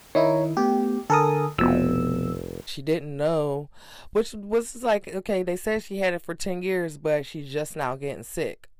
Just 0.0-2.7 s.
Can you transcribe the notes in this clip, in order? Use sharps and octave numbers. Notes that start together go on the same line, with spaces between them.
D#3 D#4 E4 C#5 A#5
A3 B3 G4
D3 A4 A#4 G#5 D#6
F1 B1 B2 F3 E6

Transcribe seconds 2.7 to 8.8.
She didn't know, which was like okay. They said she had it for ten years, but she's just now getting sick.